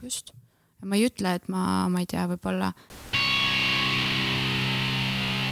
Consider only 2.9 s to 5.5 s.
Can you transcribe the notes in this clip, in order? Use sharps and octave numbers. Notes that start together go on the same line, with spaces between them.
C2 C#5